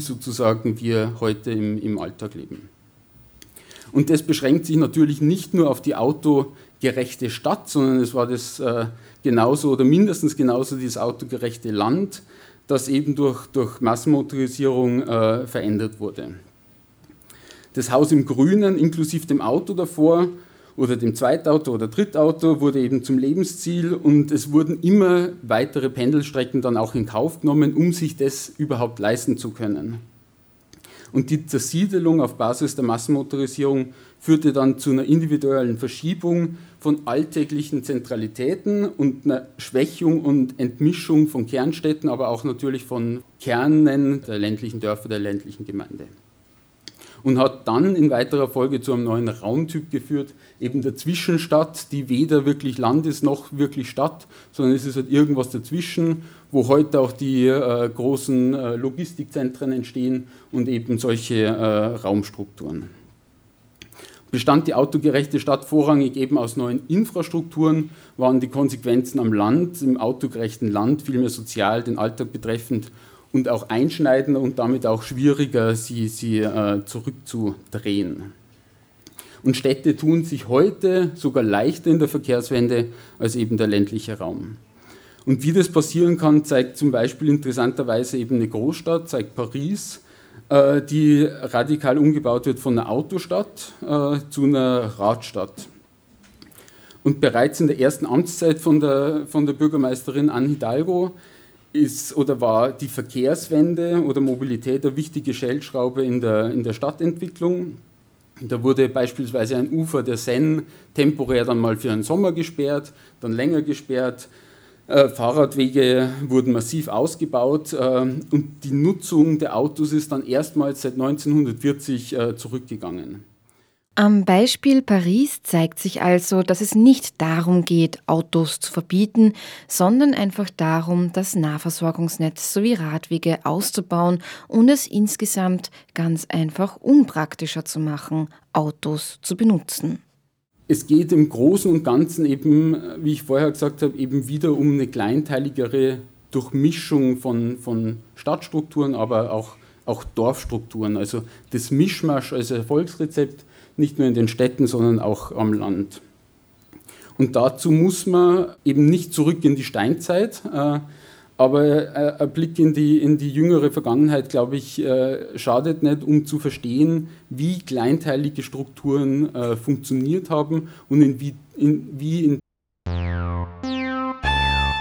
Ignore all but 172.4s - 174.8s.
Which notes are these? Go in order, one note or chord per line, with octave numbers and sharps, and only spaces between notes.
F2
C4
C#2 A5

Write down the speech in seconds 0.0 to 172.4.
sozusagen wir heute im, im Alltag leben. Und das beschränkt sich natürlich nicht nur auf die autogerechte Stadt, sondern es war das äh, genauso oder mindestens genauso dieses autogerechte Land, das eben durch, durch Massenmotorisierung äh, verändert wurde. Das Haus im Grünen inklusive dem Auto davor oder dem Zweitauto oder Drittauto wurde eben zum Lebensziel und es wurden immer weitere Pendelstrecken dann auch in Kauf genommen, um sich das überhaupt leisten zu können. Und die Zersiedelung auf Basis der Massenmotorisierung führte dann zu einer individuellen Verschiebung von alltäglichen Zentralitäten und einer Schwächung und Entmischung von Kernstädten, aber auch natürlich von Kernen der ländlichen Dörfer, der ländlichen Gemeinde und hat dann in weiterer Folge zu einem neuen Raumtyp geführt, eben der Zwischenstadt, die weder wirklich Land ist noch wirklich Stadt, sondern es ist halt irgendwas dazwischen, wo heute auch die äh, großen äh, Logistikzentren entstehen und eben solche äh, Raumstrukturen. Bestand die autogerechte Stadt vorrangig eben aus neuen Infrastrukturen, waren die Konsequenzen am Land, im autogerechten Land vielmehr sozial den Alltag betreffend und auch einschneidender und damit auch schwieriger, sie, sie äh, zurückzudrehen. Und Städte tun sich heute sogar leichter in der Verkehrswende als eben der ländliche Raum. Und wie das passieren kann, zeigt zum Beispiel interessanterweise eben eine Großstadt, zeigt Paris, äh, die radikal umgebaut wird von einer Autostadt äh, zu einer Radstadt. Und bereits in der ersten Amtszeit von der, von der Bürgermeisterin Anne Hidalgo ist oder war die Verkehrswende oder Mobilität eine wichtige Stellschraube in der, in der Stadtentwicklung. Da wurde beispielsweise ein Ufer der Seine temporär dann mal für einen Sommer gesperrt, dann länger gesperrt. Äh, Fahrradwege wurden massiv ausgebaut äh, und die Nutzung der Autos ist dann erstmals seit 1940 äh, zurückgegangen. Am Beispiel Paris zeigt sich also, dass es nicht darum geht, Autos zu verbieten, sondern einfach darum, das Nahversorgungsnetz sowie Radwege auszubauen und es insgesamt ganz einfach unpraktischer zu machen, Autos zu benutzen. Es geht im Großen und Ganzen eben, wie ich vorher gesagt habe, eben wieder um eine kleinteiligere Durchmischung von, von Stadtstrukturen, aber auch, auch Dorfstrukturen. Also das Mischmasch als Erfolgsrezept nicht nur in den Städten, sondern auch am Land. Und dazu muss man eben nicht zurück in die Steinzeit, äh, aber äh, ein Blick in die, in die jüngere Vergangenheit, glaube ich, äh, schadet nicht, um zu verstehen, wie kleinteilige Strukturen funktioniert haben und in wie, in, wie in